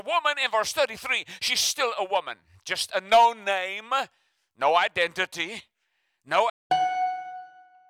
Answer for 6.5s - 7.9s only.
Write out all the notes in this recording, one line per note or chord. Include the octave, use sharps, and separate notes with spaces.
F#5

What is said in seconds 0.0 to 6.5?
a woman. In verse 33, she's still a woman. Just a no name, no identity, no